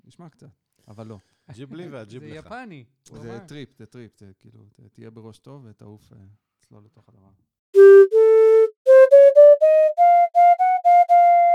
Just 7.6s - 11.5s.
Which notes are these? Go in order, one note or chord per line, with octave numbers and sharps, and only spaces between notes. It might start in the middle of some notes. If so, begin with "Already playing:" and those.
G4
A4
C5
C#5
D5
D#5
F5
F5
F#5
F5
F5